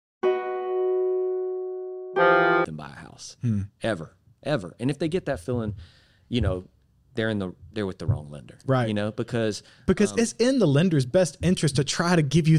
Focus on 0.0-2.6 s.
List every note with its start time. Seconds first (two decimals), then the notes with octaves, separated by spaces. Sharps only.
0.23 F#4 B4 D#5
2.16 E3 F3 G4